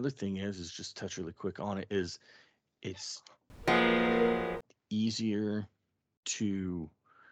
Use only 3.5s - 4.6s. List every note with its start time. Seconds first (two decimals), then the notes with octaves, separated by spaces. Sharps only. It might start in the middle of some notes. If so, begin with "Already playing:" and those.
3.68 F3 F#3 G#3 A#3 B3 A#4 B4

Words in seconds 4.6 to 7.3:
easier to